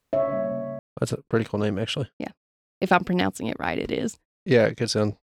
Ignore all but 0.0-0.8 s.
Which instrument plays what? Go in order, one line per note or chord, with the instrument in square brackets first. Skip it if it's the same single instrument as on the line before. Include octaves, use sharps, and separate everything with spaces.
[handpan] C#3 C#5 E5
G3 A#3
C#3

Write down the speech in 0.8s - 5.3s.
that's a pretty cool name, actually. Yeah. If I'm pronouncing it right, it is. Yeah, it could sound